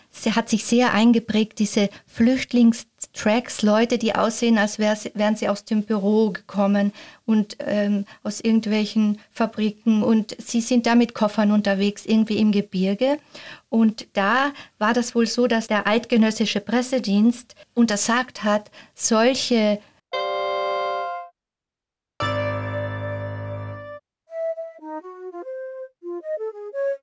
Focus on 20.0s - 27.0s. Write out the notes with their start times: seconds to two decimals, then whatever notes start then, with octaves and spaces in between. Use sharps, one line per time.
20.14 G3 C5 F5
22.20 G#1 D5 E6 A6
24.29 E5
24.57 E5
24.80 D#4
25.02 F#4
25.31 F4
25.43 C5
26.03 F4
26.22 D#5
26.38 A4
26.52 G#4
26.73 C#5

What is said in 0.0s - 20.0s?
sie hat sich sehr eingeprägt, diese Flüchtlingstracks, Leute, die aussehen, als wären sie aus dem Büro gekommen und ähm, aus irgendwelchen Fabriken und sie sind da mit Koffern unterwegs, irgendwie im Gebirge. Und da war das wohl so, dass der eidgenössische Pressedienst untersagt hat, solche